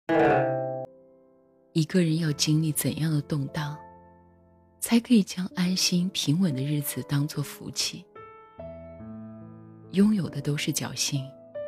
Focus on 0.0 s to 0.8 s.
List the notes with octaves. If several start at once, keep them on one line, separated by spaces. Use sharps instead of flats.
E3
D#3
D3
C#3
C3